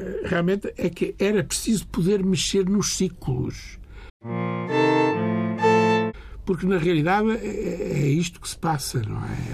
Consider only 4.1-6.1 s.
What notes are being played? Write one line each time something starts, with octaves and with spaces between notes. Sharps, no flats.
A#2 F3
C3 D#3 A4 A5
A2 F3
A2 F3 A4 A5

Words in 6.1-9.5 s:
porque na realidade é, é isto que se passa não é?